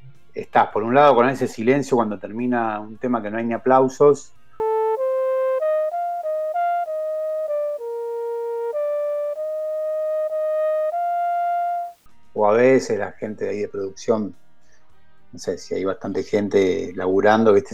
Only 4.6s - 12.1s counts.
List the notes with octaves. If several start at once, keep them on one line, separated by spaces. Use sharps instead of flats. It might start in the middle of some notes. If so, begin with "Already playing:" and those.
Already playing: A4
C5
D#5
F5
D#5
F5
D#5
D5
A#4
D5
D#5
D#5
F5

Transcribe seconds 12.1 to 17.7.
o a veces la gente de ahí de producción, no sé si hay bastante gente laburando, ¿viste?